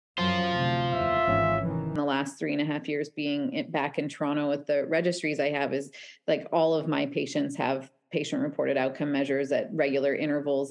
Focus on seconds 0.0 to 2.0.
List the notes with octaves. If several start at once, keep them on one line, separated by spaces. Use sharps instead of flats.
F#2 F#3 F4 C5
D2 C3
F#1 E2 E5
G#1 E3 C#4
C3 D#3 E3